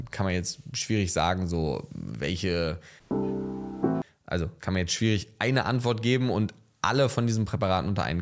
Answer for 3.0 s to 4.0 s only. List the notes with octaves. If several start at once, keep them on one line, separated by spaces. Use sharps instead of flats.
C2 C3 G3 D4 A4
A2 E3 A3 C4 F#4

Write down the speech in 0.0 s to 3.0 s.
Kann man jetzt schwierig sagen, so welche,